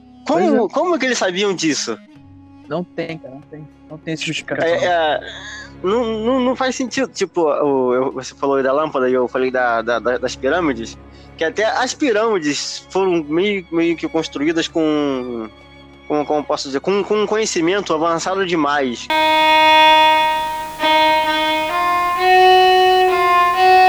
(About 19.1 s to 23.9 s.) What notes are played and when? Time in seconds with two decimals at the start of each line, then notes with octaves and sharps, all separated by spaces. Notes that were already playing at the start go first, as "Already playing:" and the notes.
Already playing: D#4
20.79 D#4
21.25 D#4
21.71 F4
22.18 F#4
23.10 F4
23.56 F#4